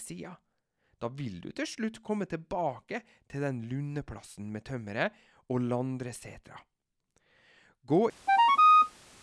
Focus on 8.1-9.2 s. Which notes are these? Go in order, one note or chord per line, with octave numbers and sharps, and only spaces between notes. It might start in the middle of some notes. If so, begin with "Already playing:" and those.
G5
A#5
C#6
D#6